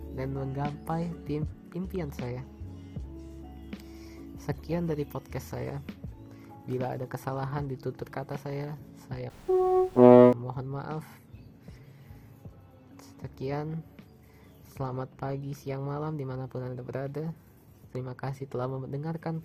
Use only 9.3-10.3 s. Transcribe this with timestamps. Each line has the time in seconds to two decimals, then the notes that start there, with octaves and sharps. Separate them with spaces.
9.49 F#4
9.97 B2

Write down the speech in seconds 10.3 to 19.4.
mohon maaf. Sekian. Selamat pagi, siang, malam di mana pun Anda berada. Terima kasih telah mendengarkan